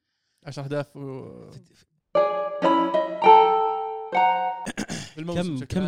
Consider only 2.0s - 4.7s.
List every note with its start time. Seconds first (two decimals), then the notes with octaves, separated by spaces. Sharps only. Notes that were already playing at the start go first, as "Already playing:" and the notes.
2.15 G#4 D5
2.62 C#4 E4 D#5 B5
2.94 D#5 E5
3.22 A4 G5 A#5
4.12 C5 F#5 A#5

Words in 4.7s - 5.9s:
بالموسم كم كم.